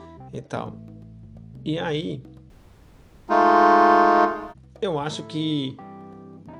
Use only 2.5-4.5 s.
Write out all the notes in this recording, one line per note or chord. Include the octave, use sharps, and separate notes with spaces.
G#3 A3 D#4 F4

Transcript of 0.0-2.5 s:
E tal. E aí,